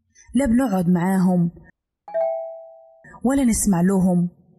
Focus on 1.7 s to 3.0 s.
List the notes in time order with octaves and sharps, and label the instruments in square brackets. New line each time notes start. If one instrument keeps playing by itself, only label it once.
[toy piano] G#5
E5
G5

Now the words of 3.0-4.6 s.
ولا نسمع لهم